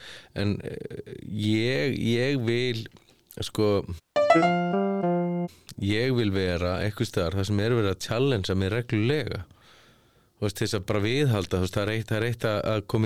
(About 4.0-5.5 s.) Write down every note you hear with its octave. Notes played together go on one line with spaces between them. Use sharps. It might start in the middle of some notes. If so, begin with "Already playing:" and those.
D5
E5
E3
F3 F5
G3
F3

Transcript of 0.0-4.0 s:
en uh, ég, ég vil sko